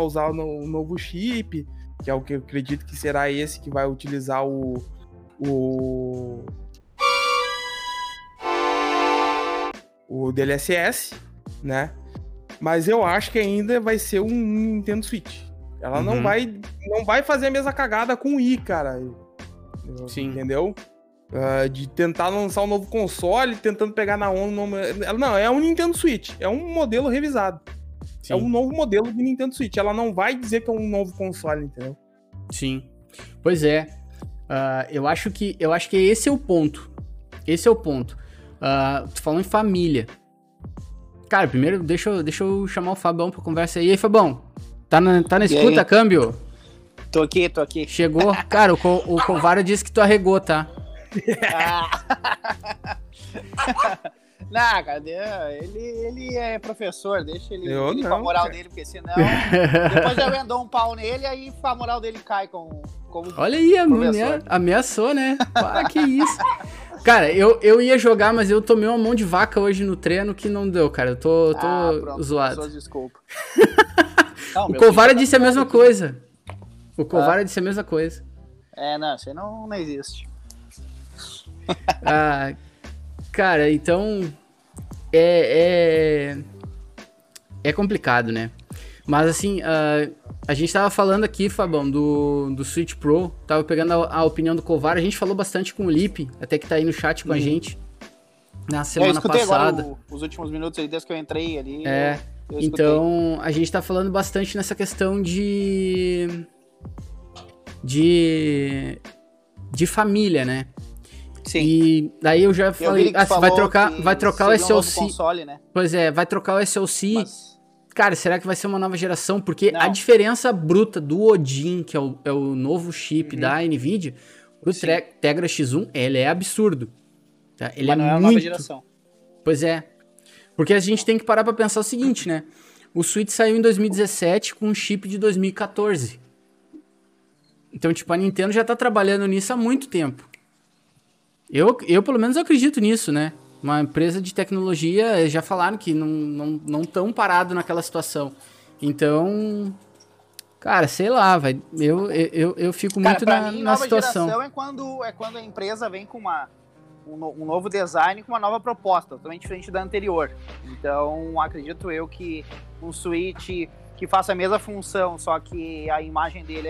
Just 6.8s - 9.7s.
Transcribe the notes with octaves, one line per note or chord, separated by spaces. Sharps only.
B4 C#5 C#6 D6 F6
B5 G#6
D4 F4 G4 A4 B4 F#5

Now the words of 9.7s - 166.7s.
o DLSS, né? Mas eu acho que ainda vai ser um Nintendo Switch. Ela uhum. não vai não vai fazer a mesma cagada com o i, cara. Sim. Entendeu? Uh, de tentar lançar um novo console, tentando pegar na onda. Não, é um Nintendo Switch. É um modelo revisado. Sim. É um novo modelo de Nintendo Switch. Ela não vai dizer que é um novo console, entendeu? Sim. Pois é. Uh, eu acho que eu acho que esse é o ponto. Esse é o ponto. Uh, tu falou em família. Cara, primeiro deixa eu, deixa eu chamar o Fabão pra conversa aí. E aí, Fabão? Tá na, tá na escuta, câmbio? Tô aqui, tô aqui. Chegou? Cara, o, o Covara disse que tu arregou, tá? Ah. Não, cara, ele, ele é professor, deixa ele, eu ele não, com a moral cara. dele, porque senão depois eu dou um pau nele, aí a moral dele cai com, como Olha aí, amea, ameaçou, né? Ah, que isso. Cara, eu, eu ia jogar, mas eu tomei uma mão de vaca hoje no treino que não deu, cara. Eu tô, tô ah, pronto, zoado. Desculpa. não, o Covara disse a mesma coisa. O Covara ah. disse a mesma coisa. É, não, isso aí não, não existe. ah, cara, então é, é, é complicado, né? Mas assim, uh, a gente tava falando aqui, Fabão, do, do Switch Pro, tava pegando a, a, opinião do Covar, a gente falou bastante com o Lipe, até que tá aí no chat com uhum. a gente na semana eu passada. Agora o, os últimos minutos aí, desde que eu entrei ali. É, eu, eu então a gente tá falando bastante nessa questão de. de. de família, né? Sim. E daí eu já falei, eu ah, vai trocar, vai trocar o SLC. Um console, né? Pois é, vai trocar o SLC. Mas... Cara, será que vai ser uma nova geração? Porque Não. a diferença bruta do Odin, que é o, é o novo chip uhum. da Nvidia, pro Sim. Tegra X1, ele é absurdo. Tá? Ele Mas é, não é muito... nova geração. Pois é. Porque a gente tem que parar pra pensar o seguinte, né? O Switch saiu em 2017 com um chip de 2014. Então, tipo, a Nintendo já tá trabalhando nisso há muito tempo. Eu, eu pelo menos acredito nisso, né? Uma empresa de tecnologia já falaram que não estão não, não parado naquela situação. Então, cara, sei lá, vai, eu, eu, eu fico cara, muito na, mim, na situação. é quando, é quando a empresa vem com uma, um, no- um novo design com uma nova proposta, totalmente diferente da anterior. Então, acredito eu que um Switch que faça a mesma função, só que a imagem dele